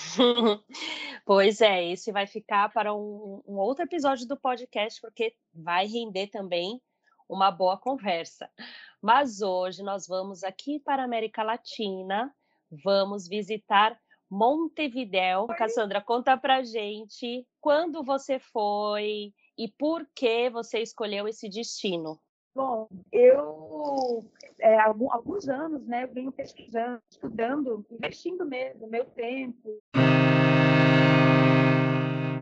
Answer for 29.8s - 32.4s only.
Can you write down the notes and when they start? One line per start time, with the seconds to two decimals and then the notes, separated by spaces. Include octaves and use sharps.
29.95 C3 D#3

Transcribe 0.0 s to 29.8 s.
pois é, esse vai ficar para um, um, outro episódio do podcast, porque vai render também uma boa conversa. Mas hoje nós vamos aqui para a América Latina, vamos visitar Montevidéu. Cassandra, conta pra gente quando você foi e por que você escolheu esse destino. Bom, eu, é, alguns anos, né, eu venho pesquisando, estudando, investindo mesmo meu tempo